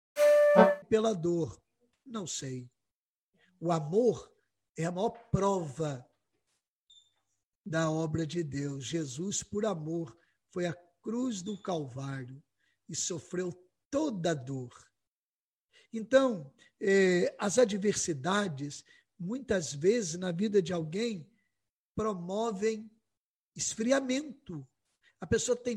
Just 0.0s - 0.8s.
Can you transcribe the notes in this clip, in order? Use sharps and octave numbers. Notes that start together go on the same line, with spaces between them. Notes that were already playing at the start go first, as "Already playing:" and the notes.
D5
F#3 A3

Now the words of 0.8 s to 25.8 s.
pela dor. Não sei. O amor é a maior prova da obra de Deus. Jesus, por amor, foi à cruz do Calvário e sofreu toda a dor então, eh, as adversidades, muitas vezes na vida de alguém, promovem esfriamento. A pessoa tem